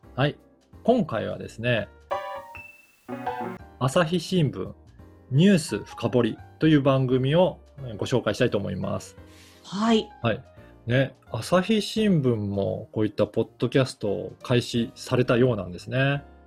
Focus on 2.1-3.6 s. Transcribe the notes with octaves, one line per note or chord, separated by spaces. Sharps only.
C#5 D5 G5 B5 C#6
A#5
E7
B2 C#4
B4 F#5 G#5 A5 G6
A#2 F#3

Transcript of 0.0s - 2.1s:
はい。今回はですね、